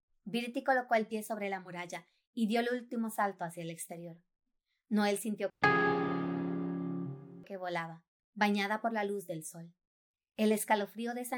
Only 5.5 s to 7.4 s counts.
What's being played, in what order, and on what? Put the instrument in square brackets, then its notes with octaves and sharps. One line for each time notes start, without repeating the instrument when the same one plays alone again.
[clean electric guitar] C#3 F3 G4 [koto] G#4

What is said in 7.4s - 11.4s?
que volaba, bañada por la luz del sol. El escalofrío de esa